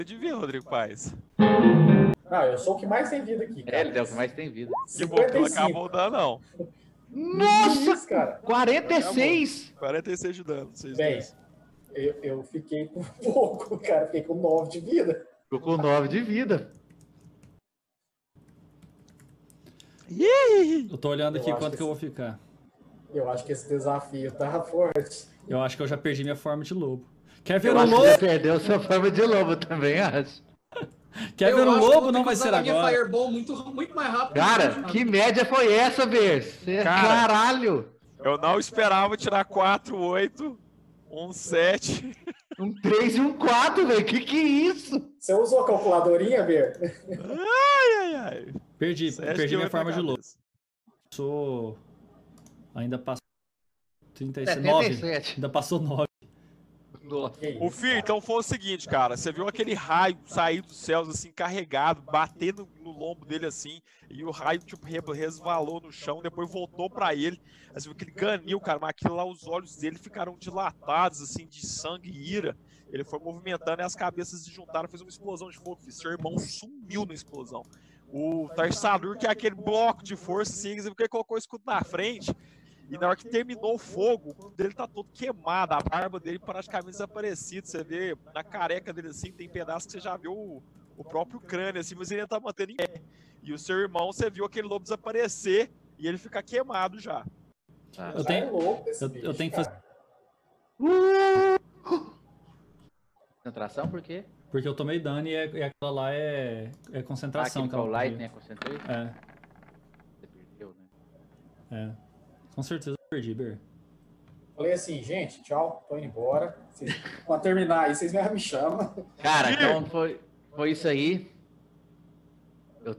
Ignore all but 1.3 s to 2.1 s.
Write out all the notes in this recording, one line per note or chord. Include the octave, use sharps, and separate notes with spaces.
G#3 A3 G#4 A4 C5 G#5
A#3 B3 F4
D#3
D2 D3 F3 G3 G#3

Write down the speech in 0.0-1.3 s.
devia, Rodrigo Paz?